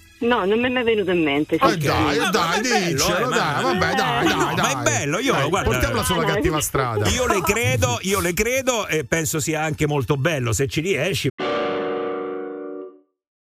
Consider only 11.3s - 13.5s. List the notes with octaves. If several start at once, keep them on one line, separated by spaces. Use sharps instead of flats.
D4 F#4 A#4 B4 C#5 D5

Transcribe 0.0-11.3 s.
No, non mi è mai venuto in mente. Eh, sì. dai, Ma- ma dai, è bello, dicelo, eh, ma- dai, vabbè, dai, dai, No, dai. ma è bello, io, Dai, guarda- Portiamola sulla No, cattiva no. strada. Io le credo, io le credo e penso sia anche molto bello se ci riesci,